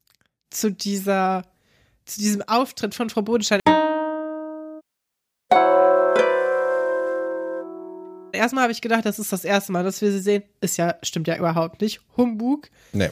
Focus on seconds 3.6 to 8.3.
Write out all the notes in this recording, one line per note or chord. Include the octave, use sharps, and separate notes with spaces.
D#4
F#3 E4 C5 F#5
B4 D5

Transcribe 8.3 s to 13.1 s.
Erstmal habe ich gedacht, das ist das erste Mal, dass wir sie sehen. Ist ja, stimmt ja überhaupt nicht. Humbug Nee.